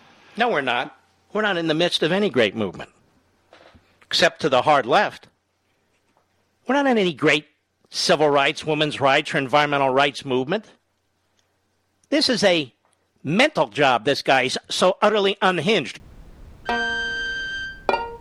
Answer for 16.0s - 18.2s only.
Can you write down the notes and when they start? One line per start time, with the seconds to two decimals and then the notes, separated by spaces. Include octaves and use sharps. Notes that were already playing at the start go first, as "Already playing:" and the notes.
16.69 A#3 G6
17.89 A#4 A#5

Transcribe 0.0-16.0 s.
No, we're not. We're not in the midst of any great movement, except to the hard left. We're not in any great civil rights, women's rights, or environmental rights movement. This is a mental job, this guy's so utterly unhinged.